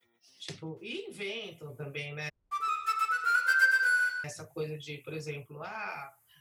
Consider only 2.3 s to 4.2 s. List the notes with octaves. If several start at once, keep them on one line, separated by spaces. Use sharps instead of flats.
D6
E6
D#6
E6
E6
F#6
F6
F#6
G6
G6
G6
F#6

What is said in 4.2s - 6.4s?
Essa coisa de, por exemplo, ah,